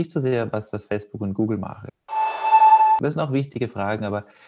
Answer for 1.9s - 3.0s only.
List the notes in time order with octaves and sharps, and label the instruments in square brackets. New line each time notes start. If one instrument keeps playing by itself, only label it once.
[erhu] A5